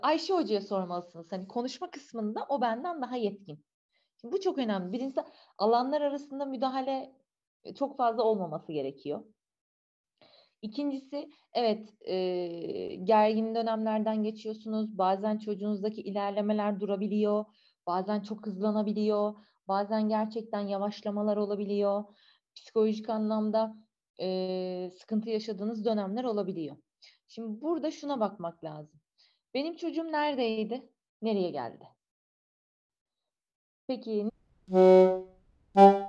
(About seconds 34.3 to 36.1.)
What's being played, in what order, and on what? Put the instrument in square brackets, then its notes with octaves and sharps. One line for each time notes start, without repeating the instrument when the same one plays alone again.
[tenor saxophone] F#3
G3